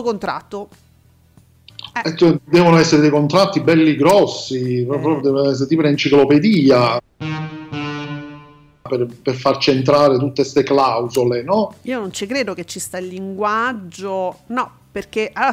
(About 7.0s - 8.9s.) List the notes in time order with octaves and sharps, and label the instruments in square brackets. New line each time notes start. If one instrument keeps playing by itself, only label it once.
[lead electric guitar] D#3
D3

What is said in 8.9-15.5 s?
per, per farci entrare tutte queste clausole, no? Io non ci credo che ci sta il linguaggio. No, perché allora